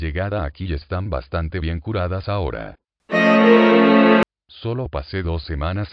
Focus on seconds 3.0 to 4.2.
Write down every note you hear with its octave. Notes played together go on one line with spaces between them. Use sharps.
F3 A3 C#4 D#5
A#4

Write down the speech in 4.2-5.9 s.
Solo pasé dos semanas